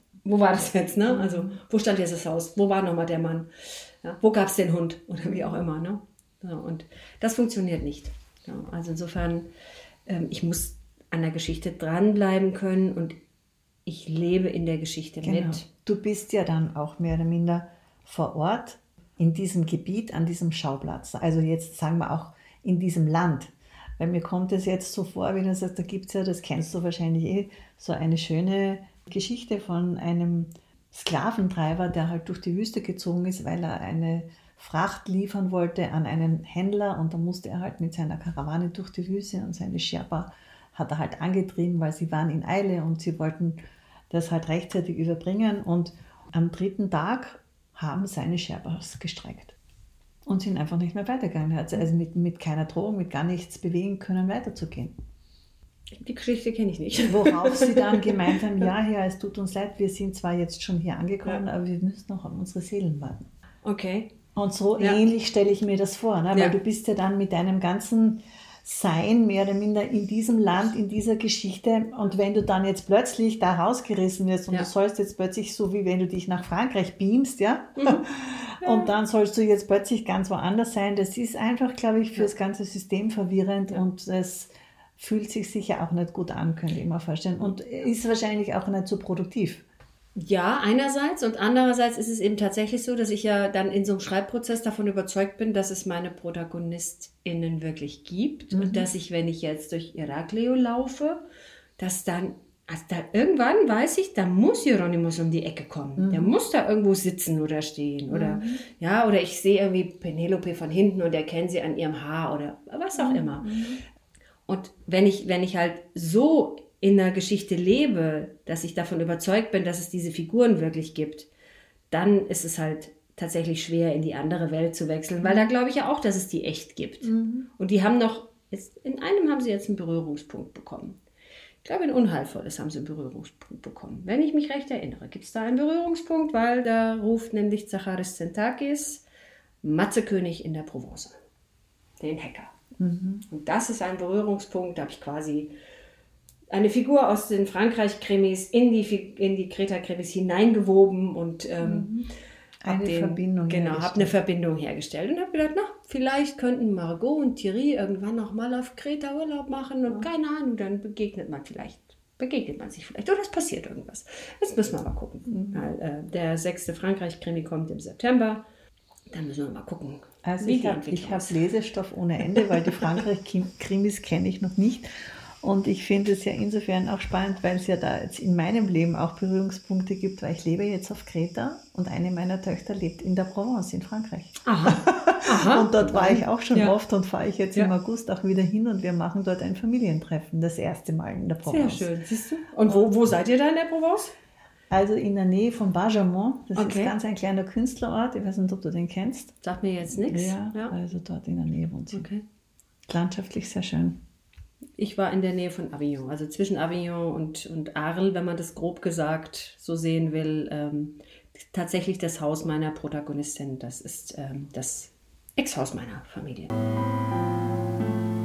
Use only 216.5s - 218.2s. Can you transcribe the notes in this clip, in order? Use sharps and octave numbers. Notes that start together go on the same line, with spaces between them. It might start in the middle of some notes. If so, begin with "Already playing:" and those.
Already playing: A2 G3 B3 E4
C4 B5
F3 G5
A2
A3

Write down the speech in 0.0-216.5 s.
wo war das jetzt? Ne? Also wo stand jetzt das Haus? Wo war nochmal der Mann? Ja, wo gab es den Hund? Oder wie auch immer. Ne? Und das funktioniert nicht. Also insofern, ähm, ich muss an der Geschichte dranbleiben können und ich lebe in der Geschichte genau. mit. Du bist ja dann auch mehr oder minder vor Ort in diesem Gebiet, an diesem Schauplatz. Also jetzt sagen wir auch in diesem Land. Weil mir kommt es jetzt so vor, wie du sagst, da gibt es ja, das kennst du wahrscheinlich eh, so eine schöne Geschichte von einem Sklaventreiber, der halt durch die Wüste gezogen ist, weil er eine Fracht liefern wollte an einen Händler und da musste er halt mit seiner Karawane durch die Wüste und seine Sherpa hat er halt angetrieben, weil sie waren in Eile und sie wollten das halt rechtzeitig überbringen und am dritten Tag haben seine Sherpas gestreikt und sind einfach nicht mehr weitergegangen. Er hat also mit, mit keiner Drohung, mit gar nichts bewegen können, weiterzugehen. Die Geschichte kenne ich nicht. Worauf sie dann gemeint haben, ja, Herr, es tut uns leid, wir sind zwar jetzt schon hier angekommen, ja. aber wir müssen noch auf unsere Seelen warten. Okay. Und so ja. ähnlich stelle ich mir das vor, ne? weil ja. du bist ja dann mit deinem ganzen sein, mehr oder minder in diesem Land, in dieser Geschichte. Und wenn du dann jetzt plötzlich da rausgerissen wirst und ja. du sollst jetzt plötzlich so, wie wenn du dich nach Frankreich beamst, ja, mhm. und dann sollst du jetzt plötzlich ganz woanders sein, das ist einfach, glaube ich, für das ganze System verwirrend und das fühlt sich sicher auch nicht gut an, könnte ich mir vorstellen. Und ist wahrscheinlich auch nicht so produktiv. Ja, einerseits und andererseits ist es eben tatsächlich so, dass ich ja dann in so einem Schreibprozess davon überzeugt bin, dass es meine ProtagonistInnen wirklich gibt mhm. und dass ich, wenn ich jetzt durch Iraklio laufe, dass dann also da irgendwann weiß ich, da muss Hieronymus um die Ecke kommen. Mhm. Der muss da irgendwo sitzen oder stehen. Oder mhm. ja, oder ich sehe irgendwie Penelope von hinten und erkenne sie an ihrem Haar oder was auch mhm. immer. Und wenn ich, wenn ich halt so in der Geschichte lebe, dass ich davon überzeugt bin, dass es diese Figuren wirklich gibt, dann ist es halt tatsächlich schwer, in die andere Welt zu wechseln, weil da glaube ich ja auch, dass es die echt gibt. Mhm. Und die haben noch, jetzt, in einem haben sie jetzt einen Berührungspunkt bekommen. Ich glaube, in Unheilvolles haben sie einen Berührungspunkt bekommen. Wenn ich mich recht erinnere, gibt es da einen Berührungspunkt, weil da ruft nämlich Zacharis Zentakis Matzekönig in der Provence, den Hacker. Mhm. Und das ist ein Berührungspunkt, da habe ich quasi eine Figur aus den Frankreich-Krimis in die, in die Kreta-Krimis hineingewoben und ähm, mhm. eine den, Verbindung genau habe eine Verbindung hergestellt und habe gedacht, na vielleicht könnten Margot und Thierry irgendwann noch mal auf Kreta Urlaub machen und ja. keine Ahnung, dann begegnet man vielleicht begegnet man sich vielleicht oder es passiert irgendwas. Jetzt müssen wir mal gucken. Mhm. Weil, äh, der sechste Frankreich-Krimi kommt im September. Dann müssen wir mal gucken. Also ich habe hab Lesestoff ohne Ende, weil die Frankreich-Krimis kenne ich noch nicht. Und ich finde es ja insofern auch spannend, weil es ja da jetzt in meinem Leben auch Berührungspunkte gibt, weil ich lebe jetzt auf Kreta und eine meiner Töchter lebt in der Provence in Frankreich. Aha. Aha. und dort war ich auch schon ja. oft und fahre ich jetzt ja. im August auch wieder hin und wir machen dort ein Familientreffen, das erste Mal in der Provence. Sehr schön, siehst du? Und wo, wo seid ihr da in der Provence? Also in der Nähe von Barjamont. Das okay. ist ganz ein kleiner Künstlerort. Ich weiß nicht, ob du den kennst. Sagt mir jetzt nichts. Ja, ja, also dort in der Nähe wohnt sie. Okay. Landschaftlich sehr schön. Ich war in der Nähe von Avignon, also zwischen Avignon und, und Arles, wenn man das grob gesagt so sehen will. Ähm, tatsächlich das Haus meiner Protagonistin. Das ist ähm, das Ex-Haus meiner Familie.